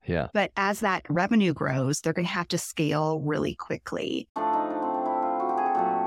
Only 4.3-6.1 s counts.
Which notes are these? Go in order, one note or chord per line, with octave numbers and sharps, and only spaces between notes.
A2 F3 A3 D4
D#4
D4
C4
D4
E4
F4
F#4
G4
G#4
A4
A#2 F#3 A3 G4